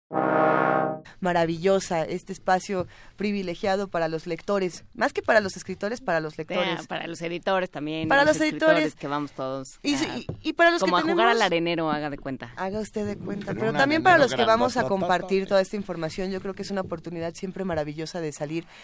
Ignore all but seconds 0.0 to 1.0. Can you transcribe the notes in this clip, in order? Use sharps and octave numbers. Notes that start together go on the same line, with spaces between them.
C2 D#3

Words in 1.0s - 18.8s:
maravillosa, este espacio privilegiado para los lectores, más que para los escritores, para los lectores. para los editores también. Para los, editores. Que vamos todos. Y, para los como a jugar al arenero, haga de cuenta. Haga usted de cuenta. Pero también para los que vamos a compartir toda esta información, yo creo que es una oportunidad siempre maravillosa de salir